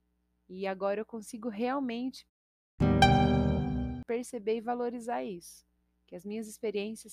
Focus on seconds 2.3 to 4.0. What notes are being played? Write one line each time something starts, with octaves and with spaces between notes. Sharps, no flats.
D#2 A2 D#3 G3 B3
C2 B2 D3 G5